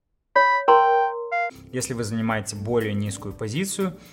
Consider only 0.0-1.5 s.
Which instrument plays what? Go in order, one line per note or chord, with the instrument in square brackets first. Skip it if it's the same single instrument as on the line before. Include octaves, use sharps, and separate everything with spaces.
[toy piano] C#5 [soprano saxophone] B5
[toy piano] A#4 A#5 C6 [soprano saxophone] G5
[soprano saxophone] F5